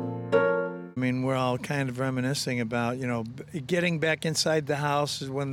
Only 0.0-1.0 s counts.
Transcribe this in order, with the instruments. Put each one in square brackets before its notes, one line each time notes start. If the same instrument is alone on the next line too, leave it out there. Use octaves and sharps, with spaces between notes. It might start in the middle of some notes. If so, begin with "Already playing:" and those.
Already playing: [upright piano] A#2 F3 A3 C4
[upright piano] F3 A3 C4 [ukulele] A#4 C#5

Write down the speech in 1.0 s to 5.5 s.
mean, we're all kind of reminiscing about, you know, getting back inside the house when